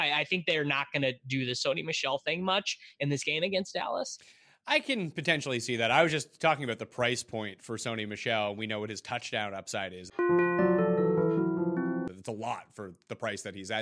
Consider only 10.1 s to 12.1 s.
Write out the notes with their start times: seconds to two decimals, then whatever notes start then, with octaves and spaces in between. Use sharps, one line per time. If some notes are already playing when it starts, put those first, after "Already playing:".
10.19 F4
10.29 F3
10.39 F4
10.59 F#3 D5
10.78 F3 A4
10.98 E3 A4
11.17 E3 E4
11.37 F#3 E4
11.57 F3 E4
11.77 C4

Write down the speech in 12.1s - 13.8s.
It's a lot for the price that he's at.